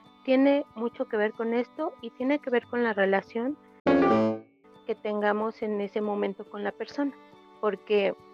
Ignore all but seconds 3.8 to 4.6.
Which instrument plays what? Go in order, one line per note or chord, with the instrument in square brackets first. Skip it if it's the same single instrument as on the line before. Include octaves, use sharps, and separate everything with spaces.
[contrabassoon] F2 [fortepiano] C#4
[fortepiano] G4
[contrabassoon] A2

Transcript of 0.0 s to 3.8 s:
tiene mucho que ver con esto y tiene que ver con la relación